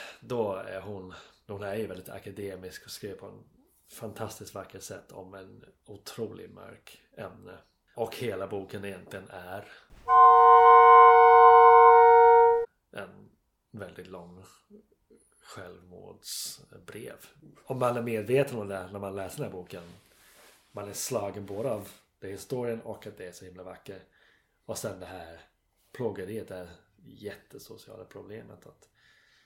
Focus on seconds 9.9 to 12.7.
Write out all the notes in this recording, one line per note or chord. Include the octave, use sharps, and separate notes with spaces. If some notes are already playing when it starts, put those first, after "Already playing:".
A#4 F#5 C6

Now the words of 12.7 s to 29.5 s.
en väldigt lång självmordsbrev. Om man är medveten om det när man läser den här boken. Man är slagen både av det historien och att det är så himla vackert. Och sen det här plågeriet, det här jättesociala problemet. att